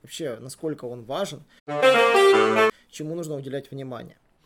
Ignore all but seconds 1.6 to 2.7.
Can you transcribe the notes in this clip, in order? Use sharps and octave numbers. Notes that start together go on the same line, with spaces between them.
D3
C4
A#3
G4
A2
A3